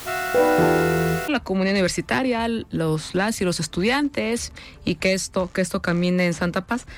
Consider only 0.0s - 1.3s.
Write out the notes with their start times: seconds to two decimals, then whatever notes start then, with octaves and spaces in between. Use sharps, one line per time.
0.06 F#4 E5 F5
0.34 D#4 B4 D5 G5
0.58 E2 F4 G4 A4 A5